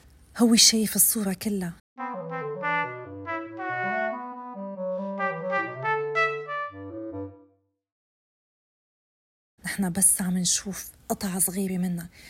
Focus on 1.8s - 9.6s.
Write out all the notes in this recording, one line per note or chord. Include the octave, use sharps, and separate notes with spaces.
B3 C4
F#3
E3
C4
D3
F#3
E3 D4
B2
G2
A2 E4
A2
F#4
B2
G3
A3
B3
B3
G3
F#3
G3
F#3 G4
E3
F#3
G4
A2
B2
C3
D3 A4
E5
D5
G2
A2
G2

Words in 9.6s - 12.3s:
نحن بس عم نشوف قطعة صغيرة منها.